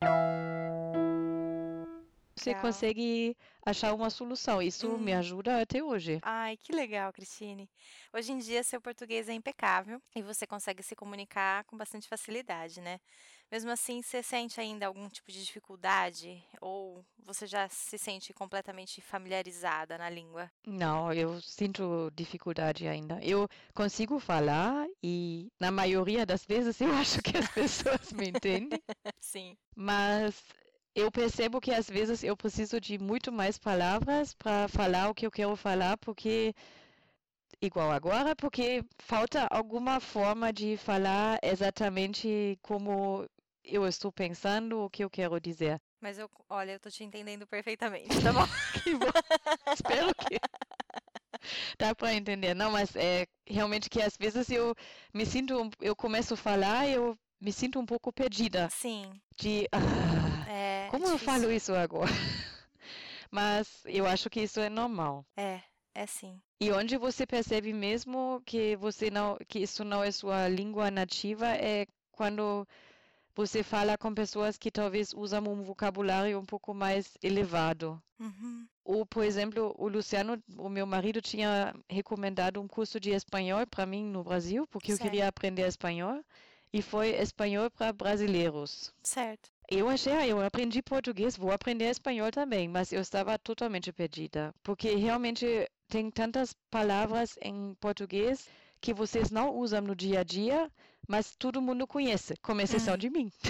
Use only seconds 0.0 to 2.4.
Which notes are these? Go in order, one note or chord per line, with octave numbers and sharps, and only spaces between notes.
E3 E5 F5
E4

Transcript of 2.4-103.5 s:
você consegue achar uma solução. Isso hum. me ajuda até hoje. Ai, que legal, Cristine. Hoje em dia, seu português é impecável e você consegue se comunicar com bastante facilidade, né? Mesmo assim, você sente ainda algum tipo de dificuldade ou você já se sente completamente familiarizada na língua? Não, eu sinto dificuldade ainda. Eu consigo falar e, na maioria das vezes, eu acho que as pessoas me entendem. Sim. Mas eu percebo que às vezes eu preciso de muito mais palavras para falar o que eu quero falar, porque igual agora, porque falta alguma forma de falar exatamente como eu estou pensando, o que eu quero dizer. Mas eu, olha, eu tô te entendendo perfeitamente, tá bom? que bom. Espero que dá para entender. Não, mas é realmente que às vezes eu me sinto, eu começo a falar, eu me sinto um pouco perdida. Sim. De ah, é, Como é eu falo isso agora? Mas eu acho que isso é normal. É, é sim. E onde você percebe mesmo que você não, que isso não é sua língua nativa é quando você fala com pessoas que talvez usam um vocabulário um pouco mais elevado. Uhum. Ou, por exemplo, o Luciano, o meu marido, tinha recomendado um curso de espanhol para mim no Brasil, porque certo. eu queria aprender espanhol. E foi espanhol para brasileiros. Certo. Eu achei, ah, eu aprendi português, vou aprender espanhol também, mas eu estava totalmente perdida, porque realmente tem tantas palavras em português que vocês não usam no dia a dia, mas todo mundo conhece, com exceção hum, de mim.